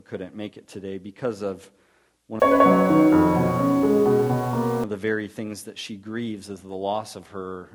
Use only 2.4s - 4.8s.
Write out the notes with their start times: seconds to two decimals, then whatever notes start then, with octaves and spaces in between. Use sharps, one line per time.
2.42 C#4 C#5
2.51 B4
2.60 C#5
2.66 F#3
2.90 D#3
3.12 F2
3.36 B2
3.59 C#4
3.83 G#3
4.06 B2
4.30 B2
4.53 A#3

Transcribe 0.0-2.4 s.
couldn't make it today because of one